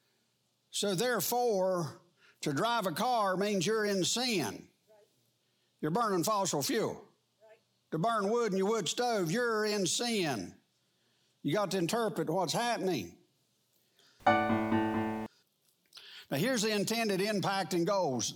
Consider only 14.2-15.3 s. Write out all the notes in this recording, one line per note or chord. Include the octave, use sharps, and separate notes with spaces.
A2 D5 F#5
A2
A2
A2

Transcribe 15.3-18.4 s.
Now, here's the intended impact and goals.